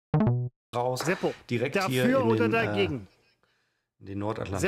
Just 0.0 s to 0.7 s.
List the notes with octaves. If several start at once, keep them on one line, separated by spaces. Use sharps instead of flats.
D#3
A3
B2